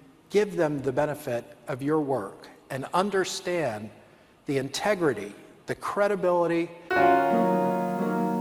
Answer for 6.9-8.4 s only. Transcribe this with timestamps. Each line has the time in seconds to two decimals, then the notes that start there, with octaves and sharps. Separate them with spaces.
6.91 F#4
6.96 D#3 C#4 F4
7.30 F#3 A#3 D#4 A#4
7.64 D#3
7.98 F#3 A#3 D#4 A#4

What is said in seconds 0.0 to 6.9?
give them the benefit of your work and understand the integrity, the credibility,